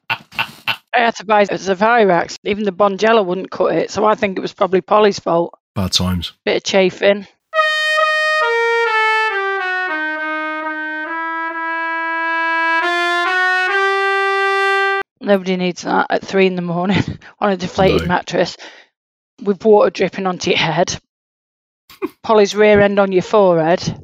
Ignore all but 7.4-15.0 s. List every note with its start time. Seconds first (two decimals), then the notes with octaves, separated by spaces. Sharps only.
7.55 D#5
7.99 D#5
8.42 A#4
8.86 A4
9.30 G4
9.59 F#4
9.89 D#4
10.18 D#4
10.62 D#4
11.07 E4
11.50 E4
12.82 F4
13.26 F#4
13.69 G4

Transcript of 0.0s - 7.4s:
had to buy a Zovirax. Even the Bonjela wouldn't cut it, so I think it was probably Polly's fault. Bad times. Bit of chafing.